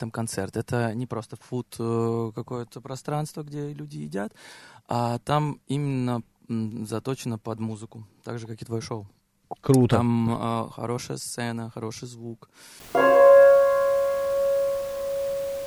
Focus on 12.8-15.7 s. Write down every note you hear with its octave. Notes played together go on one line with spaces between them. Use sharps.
C5 C#5 F5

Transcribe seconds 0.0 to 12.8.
там концерт. Это не просто фуд э, какое-то пространство, где люди едят, а там именно заточено под музыку, так же, как и твое шоу. Круто. Там э, хорошая сцена, хороший звук.